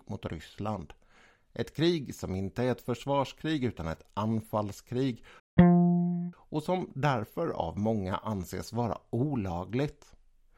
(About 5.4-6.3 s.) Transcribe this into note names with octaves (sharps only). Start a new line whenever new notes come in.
F3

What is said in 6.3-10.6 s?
och som därför av många anses vara olagligt.